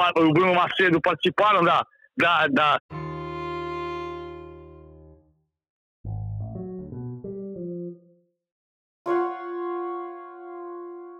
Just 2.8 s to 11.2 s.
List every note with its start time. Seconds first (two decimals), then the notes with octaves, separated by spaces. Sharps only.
2.90 D#2 F4 A6 C#7
6.05 G#1
6.40 A1
6.55 F#3
6.79 D2
6.92 B2
7.24 G3
7.56 F3
9.06 F4 C#5 F5 F#5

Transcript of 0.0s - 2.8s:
o Bruno Macedo participaram da, da, da